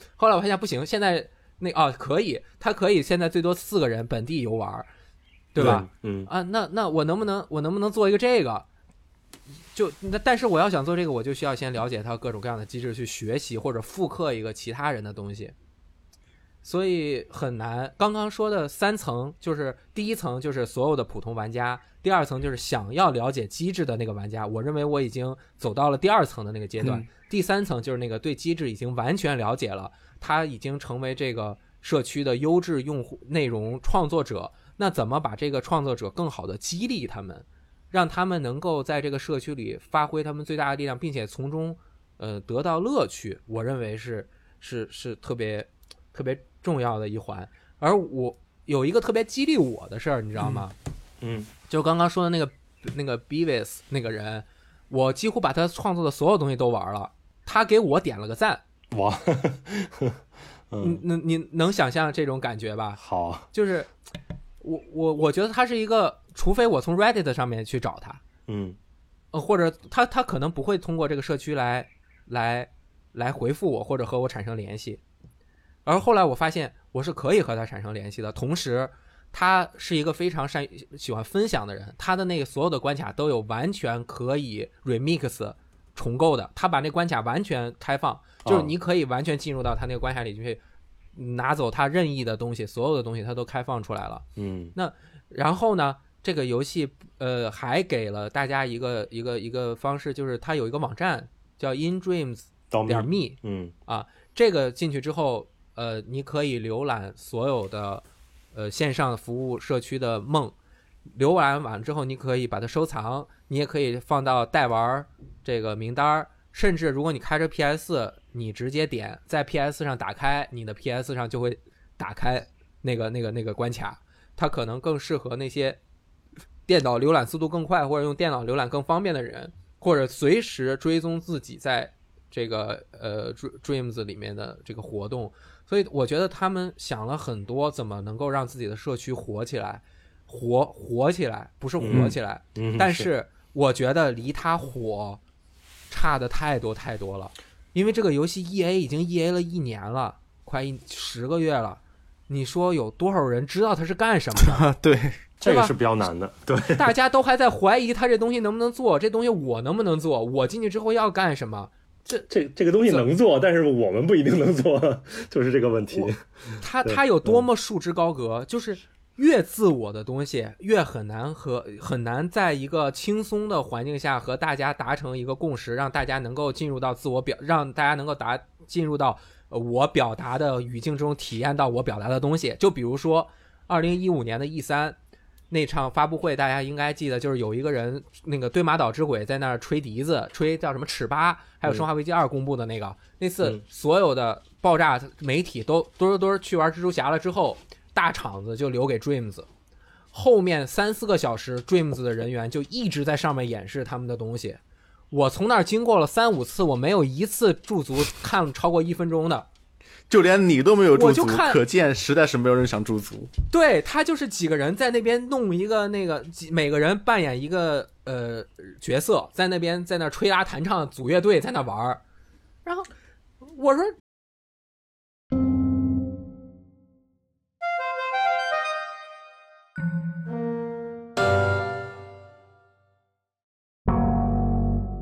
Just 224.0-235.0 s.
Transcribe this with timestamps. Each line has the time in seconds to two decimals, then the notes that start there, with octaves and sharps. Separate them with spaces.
225.32 D#1 F#2 C4
227.62 F5
227.79 C5
227.97 C5
228.13 G5
228.25 F5
228.38 G6
228.52 D#5
228.64 D#6
229.76 E3 F3 F#6
230.27 A#3
231.17 G2 B2 G3 F5
233.87 G1 F#3 A#3